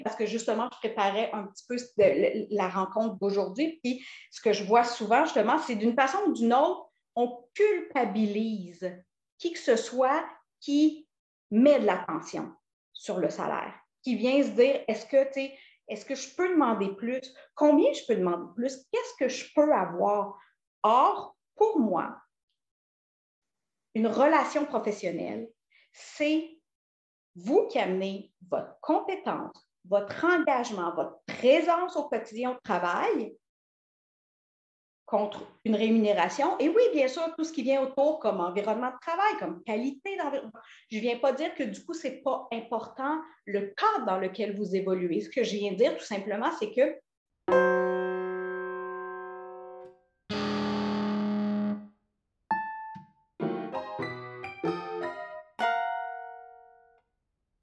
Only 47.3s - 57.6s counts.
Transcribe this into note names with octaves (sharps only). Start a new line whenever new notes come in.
F#3 C5
G#3 D4
A5
D#3 F#3 A3 A#3 E4 F4
C5 D#5 G#5 A#5 C6
B2 F#4 D6 B6
G5 D7
F3 A4 G5 D#6
D#5 F5 B5 A#6
A#4 F5 F#5 A#5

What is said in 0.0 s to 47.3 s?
parce que justement, je préparais un petit peu la rencontre d'aujourd'hui. Puis ce que je vois souvent, justement, c'est d'une façon ou d'une autre, on culpabilise qui que ce soit qui met de l'attention sur le salaire, qui vient se dire est-ce que tu est-ce que je peux demander plus? Combien je peux demander plus? Qu'est-ce que je peux avoir? Or, pour moi, une relation professionnelle, c'est vous qui amenez votre compétence, votre engagement, votre présence au quotidien au travail contre une rémunération. Et oui, bien sûr, tout ce qui vient autour comme environnement de travail, comme qualité d'environnement. Je ne viens pas dire que du coup, ce n'est pas important le cadre dans lequel vous évoluez. Ce que je viens de dire tout simplement, c'est que